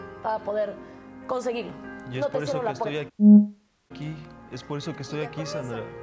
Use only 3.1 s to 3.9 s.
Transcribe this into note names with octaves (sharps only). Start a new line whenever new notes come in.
G#3